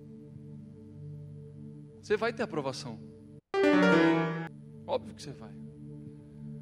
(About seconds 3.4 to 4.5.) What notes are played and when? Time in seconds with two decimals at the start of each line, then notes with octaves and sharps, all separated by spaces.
3.54 G4
3.63 D4
3.73 F#3
3.83 A#4
3.92 E3